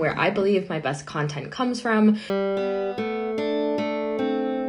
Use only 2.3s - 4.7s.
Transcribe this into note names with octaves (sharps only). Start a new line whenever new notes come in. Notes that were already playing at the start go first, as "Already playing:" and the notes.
Already playing: G3
B3
A3
D4
A3
C4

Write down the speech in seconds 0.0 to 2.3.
where I believe my best content comes from.